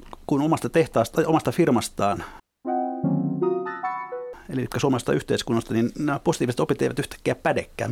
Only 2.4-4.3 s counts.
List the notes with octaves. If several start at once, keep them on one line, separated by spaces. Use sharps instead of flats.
C4 E4 F4 D#5 F#5 G5
D3 D#3 F#3 A#3 C4 C#4
F4 F#4 F5 A#5 D#6
A5 D#6 E6 F#6 A6 A#6
F#5 B5 C#6 E6 A6 C#7
B4